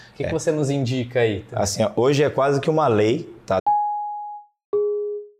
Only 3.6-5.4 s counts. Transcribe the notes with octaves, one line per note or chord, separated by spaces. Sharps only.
G#5
G#4